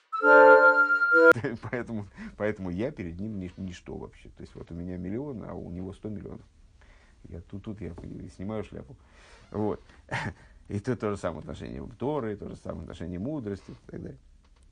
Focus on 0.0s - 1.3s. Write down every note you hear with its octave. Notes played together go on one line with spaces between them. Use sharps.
E6
D4 A4 C5 F6
E4 B4 F6